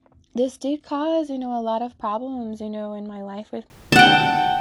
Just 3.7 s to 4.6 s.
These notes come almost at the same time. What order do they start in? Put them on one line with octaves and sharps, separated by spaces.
A5 F#5 G5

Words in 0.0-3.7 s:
this did cause, you know, a lot of problems, you know, in my life with